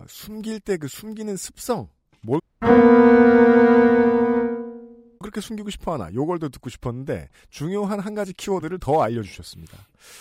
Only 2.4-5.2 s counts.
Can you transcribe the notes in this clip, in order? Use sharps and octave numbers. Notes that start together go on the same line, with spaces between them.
A#3 B3